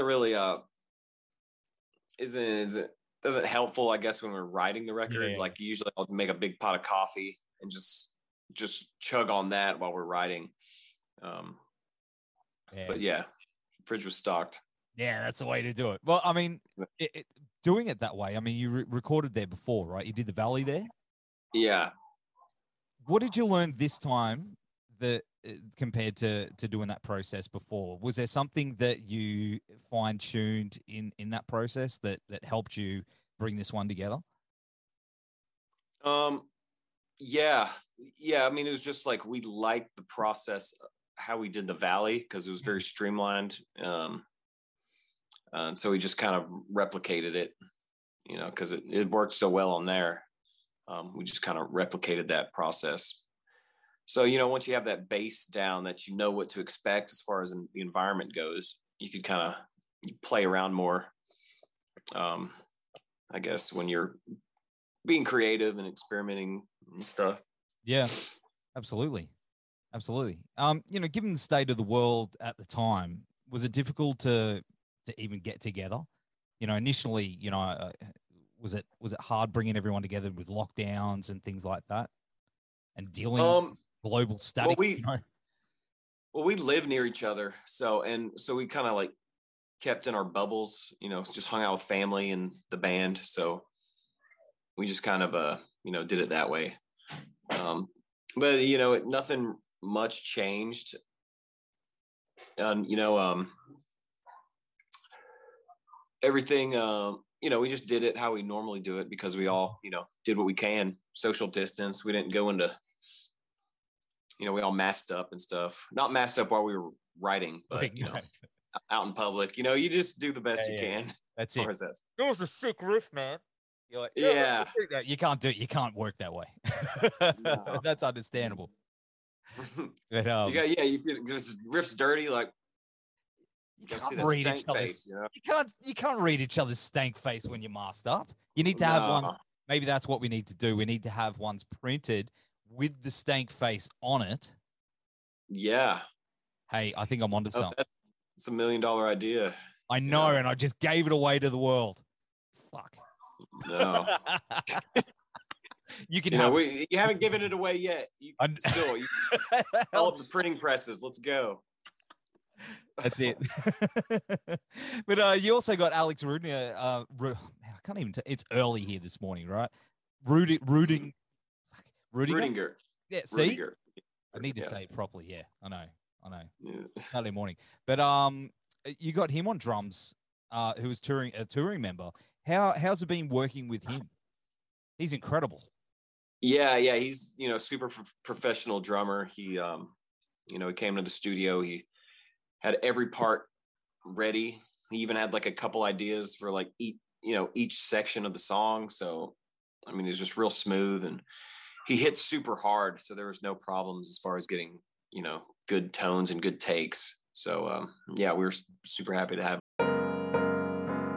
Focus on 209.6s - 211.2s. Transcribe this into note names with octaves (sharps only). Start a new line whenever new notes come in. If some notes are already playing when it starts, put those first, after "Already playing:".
F#2 C#3 G#3 B3 A#4
F#2 C#3 G#3 B3 A#4
F#2 C#3 G#3 B3